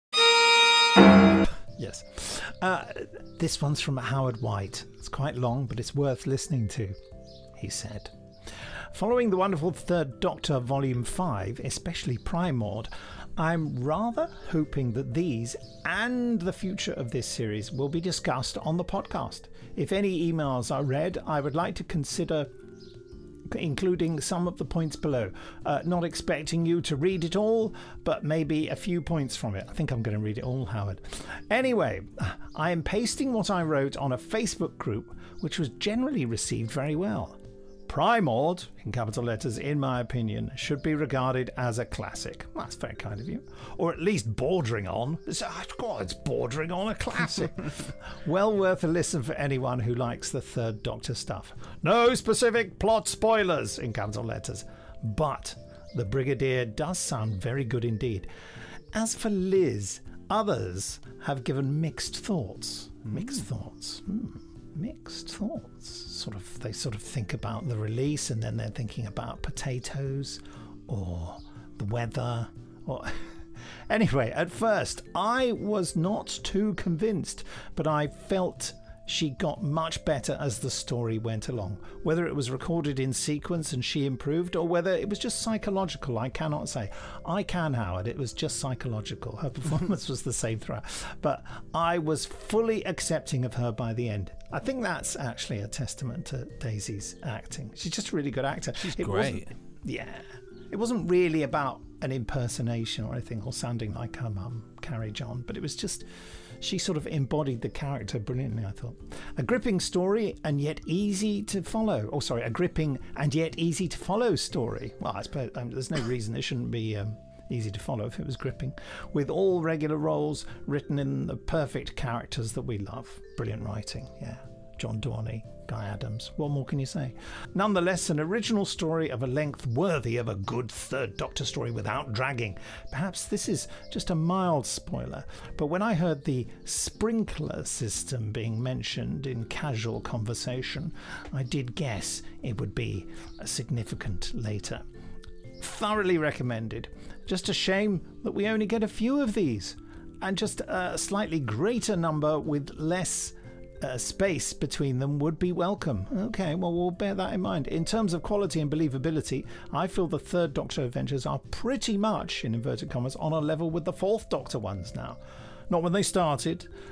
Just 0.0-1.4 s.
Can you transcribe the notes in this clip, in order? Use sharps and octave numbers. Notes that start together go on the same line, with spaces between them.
A#4 D#6
C2 F#2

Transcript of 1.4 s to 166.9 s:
Yes. Uh, this one's from Howard White. It's quite long, but it's worth listening to, he said. Following the wonderful Third Doctor Volume 5, especially Primord, I'm rather hoping that these and the future of this series will be discussed on the podcast. If any emails are read, I would like to consider including some of the points below. Uh, not expecting you to read it all, but maybe a few points from it. I think I'm going to read it all, Howard. Anyway, I am pasting what I wrote on a Facebook group, which was generally received very well. Primord, in capital letters, in my opinion, should be regarded as a classic. That's very kind of you. Or at least bordering on. It's, God, it's bordering on a classic. well worth a listen for anyone who likes the Third Doctor stuff. No specific plot spoilers, in capital letters. But the Brigadier does sound very good indeed. As for Liz, others have given mixed thoughts. Mixed thoughts. Hmm mixed thoughts. Sort of, they sort of think about the release, and then they're thinking about potatoes, or the weather, or. anyway, at first I was not too convinced, but I felt she got much better as the story went along. Whether it was recorded in sequence and she improved, or whether it was just psychological, I cannot say. I can, Howard. It was just psychological. Her performance was the same throughout. But I was fully accepting of her by the end. I think that's actually a testament to Daisy's acting. She's just a really good actor. She's great. Yeah. It wasn't really about an impersonation or anything, or sounding like her mum, Carrie John, but it was just she sort of embodied the character brilliantly, I thought. A gripping story and yet easy to follow. Oh, sorry, a gripping and yet easy to follow story. Well, I suppose um, there's no reason it shouldn't be um, easy to follow if it was gripping. With all regular roles written in the perfect characters that we love. Brilliant writing, yeah. John Dorney, Guy Adams. What more can you say? Nonetheless, an original story of a length worthy of a good Third Doctor story without dragging. Perhaps this is just a mild spoiler, but when I heard the sprinkler system being mentioned in casual conversation, I did guess it would be significant later. Thoroughly recommended. Just a shame that we only get a few of these, and just a slightly greater number with less uh, space between them would be welcome. Okay, well, we'll bear that in mind. In terms of quality and believability, I feel the third Doctor adventures are pretty much, in inverted commas, on a level with the fourth Doctor ones now. Not when they started,